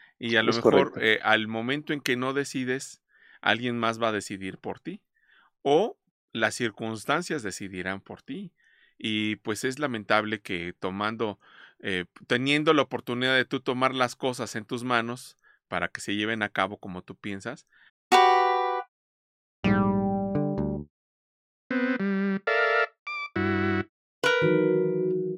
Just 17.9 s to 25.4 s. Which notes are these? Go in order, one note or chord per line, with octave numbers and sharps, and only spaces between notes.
F#4 G4 B4
A#1 G#2 G3
D3
D2
B3 C4
G3
A4 A#4 D5 E5 F5
D6
G2 E4 F#4
A#4 B4
D#3 E3 F#3 F#4